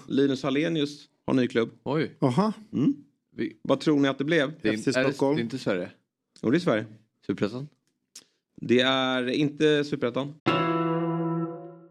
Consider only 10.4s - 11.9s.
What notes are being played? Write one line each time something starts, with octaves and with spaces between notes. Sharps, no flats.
E3 F4 F#4 C#5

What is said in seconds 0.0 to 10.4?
Linus Hallenius har ny klubb. Oj. Jaha. Vi, Vad tror ni att det blev? det, är, FC är det, Stockholm. det är inte Sverige? Jo, det är Sverige. Superettan? Det är inte Superettan.